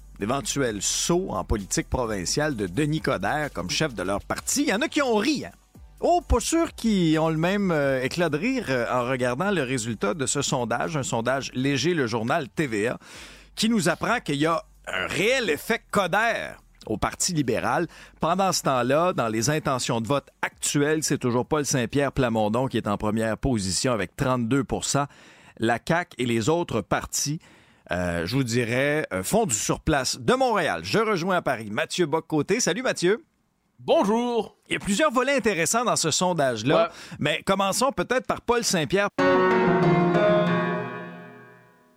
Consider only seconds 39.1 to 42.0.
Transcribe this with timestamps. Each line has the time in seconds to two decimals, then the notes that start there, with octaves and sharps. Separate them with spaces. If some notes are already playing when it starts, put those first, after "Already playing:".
39.19 F#3 C#4
39.35 B3
39.50 A#2 A#3
39.67 F3
39.82 D#3 F4
40.14 F3 G#3
40.47 B2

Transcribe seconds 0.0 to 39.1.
éventuel saut en politique provinciale de Denis Coderre comme chef de leur parti, il y en a qui ont ri. Hein? Oh, pas sûr qu'ils ont le même euh, éclat de rire en regardant le résultat de ce sondage, un sondage léger, le journal TVA, qui nous apprend qu'il y a un réel effet Coder au Parti libéral. Pendant ce temps-là, dans les intentions de vote actuelles, c'est toujours Paul Saint-Pierre Plamondon qui est en première position avec 32% La CAQ et les autres partis euh, je vous dirais, font du surplace de Montréal. Je rejoins à Paris Mathieu Bock-Côté. Salut Mathieu. Bonjour. Il y a plusieurs volets intéressants dans ce sondage-là, mais commençons peut-être par Paul Saint-Pierre